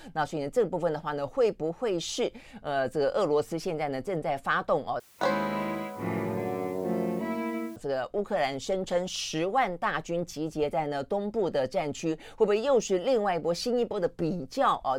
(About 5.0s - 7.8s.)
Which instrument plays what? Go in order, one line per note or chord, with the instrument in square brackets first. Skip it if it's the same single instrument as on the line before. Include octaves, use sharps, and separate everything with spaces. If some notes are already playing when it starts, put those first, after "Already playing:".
[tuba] D#2 [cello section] G#3 E4 [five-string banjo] B3 C#4 C5
[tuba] C#2 [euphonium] F#2 [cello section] A2 E3 F3
[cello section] D3
[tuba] F3 [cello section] A3
[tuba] A#3 [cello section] E4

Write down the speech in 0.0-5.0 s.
那所以呢，这个部分的话呢，会不会是呃这个俄罗斯现在呢正在发动哦？